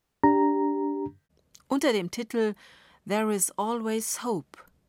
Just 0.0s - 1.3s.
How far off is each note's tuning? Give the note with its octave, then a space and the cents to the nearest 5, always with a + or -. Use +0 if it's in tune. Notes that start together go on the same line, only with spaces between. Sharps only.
D4 -15 G4 +0 A#5 +0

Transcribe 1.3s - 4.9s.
Unter dem Titel There is always hope